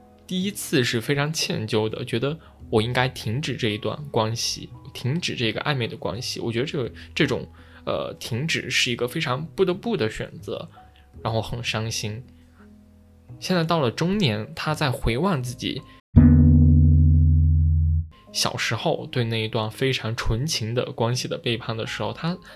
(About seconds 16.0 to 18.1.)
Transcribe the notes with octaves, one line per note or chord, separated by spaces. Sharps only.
E2 D3 A#3 B3